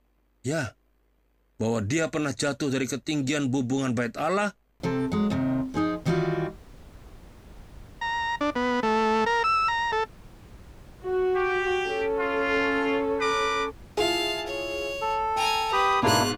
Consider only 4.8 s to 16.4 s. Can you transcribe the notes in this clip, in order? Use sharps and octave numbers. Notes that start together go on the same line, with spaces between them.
C3 C4 A4 A5
F#3 G#3
D#2 C3 D#3
F3 D#4 G#4 C5
D#3 E3 G3 C#4 F4 F#4
A#5
D4
B3
A3
A#4
E6
A#5
A4
F#4
G4
C#4 A4
F4
A#4 B4 D6
E4 F4 G#4 F5 A5
C#5
A4
G5 G#5 A#5
G4 B4 B5 D#6
G#2 B2 A#3 D4 E4 F4 F#6